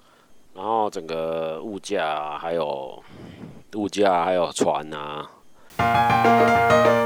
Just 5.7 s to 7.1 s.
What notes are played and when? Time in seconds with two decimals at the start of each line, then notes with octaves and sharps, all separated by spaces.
5.79 A#2 F5
5.94 A#2 G#5
6.10 A#2 G5
6.25 A#3 F5
6.38 A#3 D#5
6.48 F5
6.55 A#2
6.70 A#2 D#5
6.85 A#3 D5